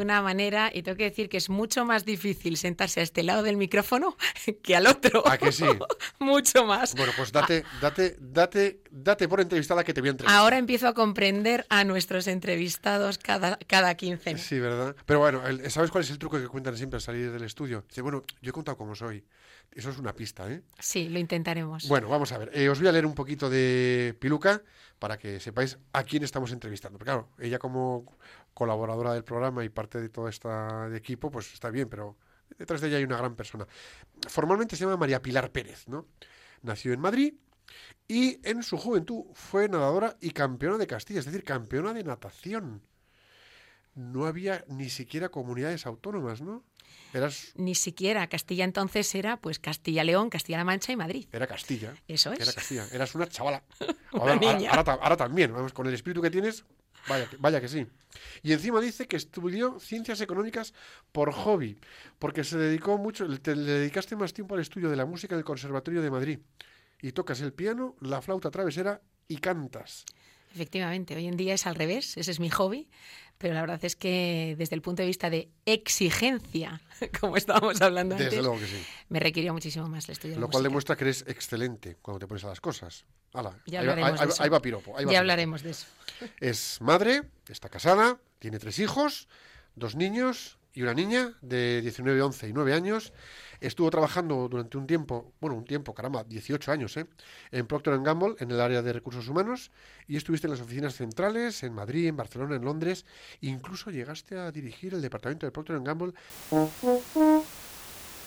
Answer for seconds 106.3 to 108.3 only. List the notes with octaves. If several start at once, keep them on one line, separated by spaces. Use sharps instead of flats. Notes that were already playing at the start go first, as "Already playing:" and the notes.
D#3
B3
D#4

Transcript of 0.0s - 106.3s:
una manera y tengo que decir que es mucho más difícil sentarse a este lado del micrófono que al otro. ¿A que sí? mucho más. Bueno, pues date, date, date, date por entrevistada que te voy a entrevistar. Ahora empiezo a comprender a nuestros entrevistados cada, cada quince. Sí, ¿verdad? Pero bueno, ¿sabes cuál es el truco que cuentan siempre al salir del estudio? Dice, bueno, yo he contado cómo soy. Eso es una pista, ¿eh? Sí, lo intentaremos. Bueno, vamos a ver. Eh, os voy a leer un poquito de Piluca para que sepáis a quién estamos entrevistando. Porque claro, ella como colaboradora del programa y parte de todo este equipo, pues está bien, pero detrás de ella hay una gran persona. Formalmente se llama María Pilar Pérez, ¿no? Nació en Madrid y en su juventud fue nadadora y campeona de Castilla, es decir, campeona de natación. No había ni siquiera comunidades autónomas, ¿no? Eras... Ni siquiera. Castilla entonces era pues Castilla-León, Castilla-La Mancha y Madrid. Era Castilla. Eso es. Era Castilla. Eras una chavala. una niña. Ahora, también, vamos, con el espíritu que tienes, Vaya que, vaya que sí. Y encima dice que estudió ciencias económicas por hobby, porque se dedicó mucho, te, le dedicaste más tiempo al estudio de la música en el Conservatorio de Madrid. Y tocas el piano, la flauta travesera y cantas. Efectivamente, hoy en día es al revés, ese es mi hobby, pero la verdad es que desde el punto de vista de exigencia, como estábamos hablando Desde antes, luego que sí. me requirió muchísimo más el estudio Lo cual música. demuestra que eres excelente cuando te pones a las cosas. Ya ahí, va, hablaremos ahí- de eso. ahí va piropo. ahí va Ya piropo. hablaremos de eso. Es madre, está casada, tiene tres hijos, dos niños y una niña de 19, 11 y 9 años. Estuvo trabajando durante un tiempo, bueno, un tiempo, caramba, 18 años, ¿eh? En Procter Gamble, en el área de recursos humanos, y estuviste en las oficinas centrales, en Madrid, en Barcelona, en Londres, incluso llegaste a dirigir el departamento de Procter Gamble